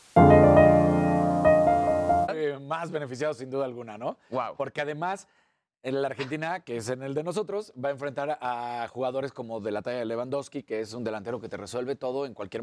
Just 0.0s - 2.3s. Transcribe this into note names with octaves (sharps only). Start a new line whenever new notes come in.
F2 D3 F3 G#3 F5
D#5
D5
D#5
D#5
F5
D#5
F5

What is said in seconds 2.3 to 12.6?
sale más beneficiado sin duda alguna, ¿no? Wow. Porque además, en la Argentina, que es en el de nosotros, va a enfrentar a jugadores como de la talla de Lewandowski, que es un delantero que te resuelve todo en cualquier